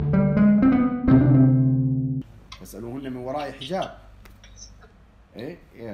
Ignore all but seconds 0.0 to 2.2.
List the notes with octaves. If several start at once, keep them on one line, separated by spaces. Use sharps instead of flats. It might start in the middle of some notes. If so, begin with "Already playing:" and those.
Already playing: D2 D3
G3
G#3
C4
B3
D2 C3 C4
D4
C4